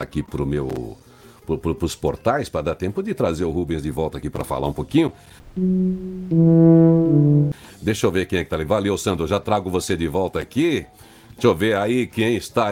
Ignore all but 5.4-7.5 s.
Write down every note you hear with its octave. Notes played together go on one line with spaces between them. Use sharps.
F#3
E3
D3